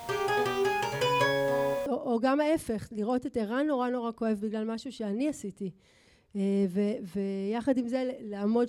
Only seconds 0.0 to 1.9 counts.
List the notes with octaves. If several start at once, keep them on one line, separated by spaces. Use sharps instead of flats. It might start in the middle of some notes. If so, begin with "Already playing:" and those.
Already playing: A#3
G#3 G4
G#4
B3
G4
G#3 G#4
A#4
C#3
B4
C#3 C#5
B3